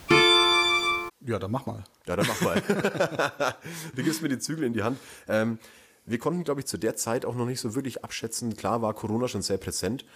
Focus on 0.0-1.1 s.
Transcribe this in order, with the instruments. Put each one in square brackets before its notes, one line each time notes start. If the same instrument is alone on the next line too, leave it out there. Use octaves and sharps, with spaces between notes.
[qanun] F4 A4 [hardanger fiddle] D6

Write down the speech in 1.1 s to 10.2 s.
Ja, dann mach mal. Ja, dann mach mal. du gibst mir die Zügel in die Hand. Ähm, wir konnten, glaube ich, zu der Zeit auch noch nicht so wirklich abschätzen. Klar war Corona schon sehr präsent.